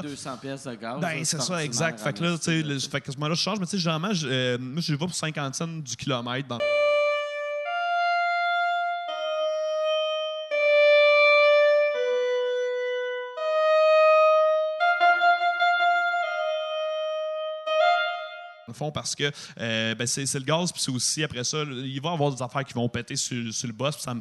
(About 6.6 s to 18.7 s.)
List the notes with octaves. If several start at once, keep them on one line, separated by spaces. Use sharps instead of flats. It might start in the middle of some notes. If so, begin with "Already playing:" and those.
Already playing: D5
F5
D#5
D5
B4
D#5
F5
F5
F5
F5
F5
F5
F5
D#5
D#5
F5